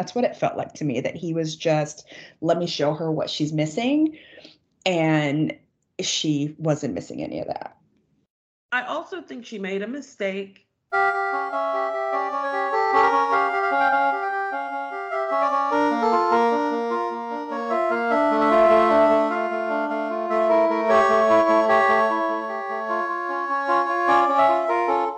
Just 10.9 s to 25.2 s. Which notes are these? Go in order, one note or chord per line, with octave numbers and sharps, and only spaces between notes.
G4 F5
G4
C#4
C#4 E5
G4
G4
C#4 D5
C#4
C#5
G4
G4 A4
C#4 A4
A#4
C#4
G4 F5
G4
F5
C#4
G5
C#4 F5
G4
G5
G4
C#4 F5
C#4
G4
G4 E5
C#4
D5
C#4
D4 A#4
A#3
A4
F4
A#3 A#4
D4
A#3
F4
A#3
D4
A#3 C#5
F4 E5
A#3 F5
D4 E5
A3
E5
F4
A3
D4
A3
F4 F5
A3
D4
A3 F5
F4
A3 E5
E4 A#4
A3 A#4
G4 C#5
A3
E4
A3
G4 C#5
A3
E4
A3
G4
A3
F4
F4
C#4
C#4
F4
F4
C#4 D5
C#4
E5
F4
F4 A#4
C#4 A4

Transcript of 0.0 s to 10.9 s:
That's what it felt like to me that he was just, let me show her what she's missing. And she wasn't missing any of that. I also think she made a mistake